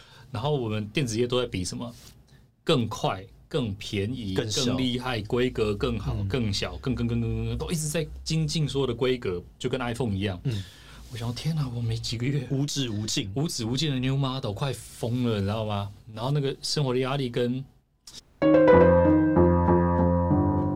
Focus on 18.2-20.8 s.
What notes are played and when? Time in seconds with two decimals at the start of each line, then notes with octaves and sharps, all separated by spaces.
18.42 D#3 C#5
18.54 C5
18.68 B4
18.73 F2
18.81 C5
19.05 D#3
19.36 F2
19.68 F2
19.99 F2
20.31 G1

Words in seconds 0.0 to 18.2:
然后我们电子业都在比什么？更快。更便宜、更厉害、规格更好、更小、更更更更更，都一直在精进所有的规格，就跟 iPhone 一样。嗯，我想，天哪，我没几个月。无止无尽、无止无尽的 New Model，快疯了，你知道吗？然后那个生活的压力跟，